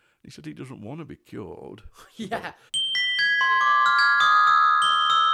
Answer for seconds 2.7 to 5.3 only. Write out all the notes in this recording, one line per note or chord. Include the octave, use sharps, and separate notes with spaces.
G7
B6
G#6
C6
D6
F6
G#6
D#6
E6
G7
E6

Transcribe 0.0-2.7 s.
He said he doesn't want to be cured Yeah.